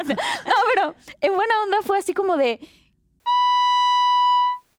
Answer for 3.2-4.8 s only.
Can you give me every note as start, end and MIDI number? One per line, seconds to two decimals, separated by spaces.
3.28 4.51 83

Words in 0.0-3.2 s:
No, pero en buena onda fue así como de,